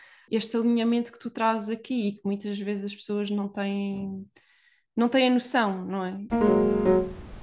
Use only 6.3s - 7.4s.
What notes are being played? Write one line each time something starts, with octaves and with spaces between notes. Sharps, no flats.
A#3
G#3
F#3
F#3